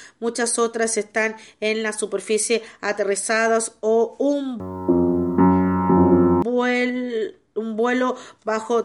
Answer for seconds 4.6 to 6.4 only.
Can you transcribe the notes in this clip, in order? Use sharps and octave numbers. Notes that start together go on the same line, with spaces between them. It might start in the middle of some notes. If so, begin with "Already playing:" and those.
Already playing: F#2
F2
F#2
F#2
F2
F2